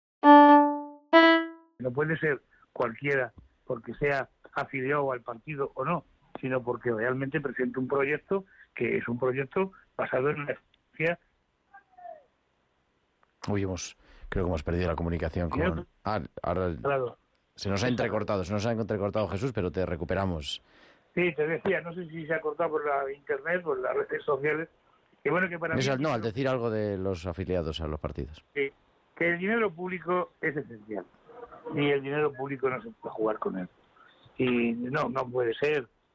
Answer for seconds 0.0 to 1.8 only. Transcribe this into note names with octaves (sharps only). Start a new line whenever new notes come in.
D4
E4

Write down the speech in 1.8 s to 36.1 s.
No puede ser cualquiera porque sea afiliado al partido o no, sino porque realmente presente un proyecto que es un proyecto basado en una eficiencia. Uy, hemos, creo que hemos perdido la comunicación con... Ah, ahora se nos ha entrecortado, se nos ha entrecortado Jesús, pero te recuperamos. Sí, te decía, no sé si se ha cortado por la internet, por las redes sociales, que bueno que para mí... No, al decir algo de los afiliados a los partidos. que, que el dinero público es esencial y el dinero público no se puede jugar con él. Y no, no puede ser